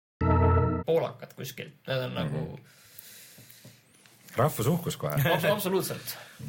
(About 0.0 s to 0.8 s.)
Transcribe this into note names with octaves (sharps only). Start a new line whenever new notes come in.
F2 B2 D#4 A4 A#4 E5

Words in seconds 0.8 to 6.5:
poolakad kuskilt, need on mm -hmm. nagu rahvusuhkus kohe Abs. absoluutselt.